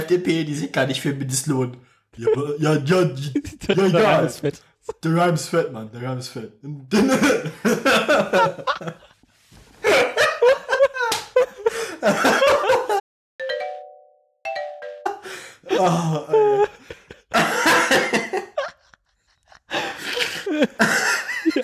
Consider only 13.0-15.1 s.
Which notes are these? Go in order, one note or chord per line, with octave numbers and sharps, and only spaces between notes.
C5
B4 D5
D5 F#5
E5 G5
D5 F#5
B4 D5